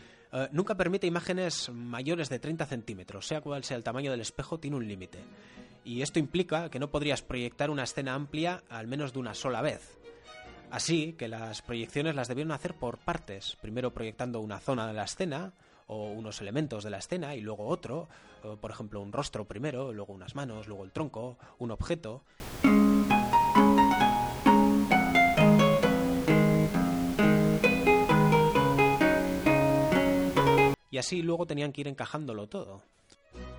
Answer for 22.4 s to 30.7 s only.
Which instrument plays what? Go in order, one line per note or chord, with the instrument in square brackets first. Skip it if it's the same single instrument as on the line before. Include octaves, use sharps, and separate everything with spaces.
[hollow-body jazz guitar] G#3 C#4
B2 G#5
A#5
G#3 C#4 B5
A#5
F#5
B2 G#5
G#3 C#4 A#5
F2 F#5
F5
D#3 G#3 D#5
C#5
F2 B4
D#3 G#3
F2
D#3 G#3
F2 B4
G#4
D#3 G#3 B4
A#4
C#3 B4
G#4
F#3 C#4 D#4
C#3 D#4
F#3 C#4
C#3 B4
A#4
G#4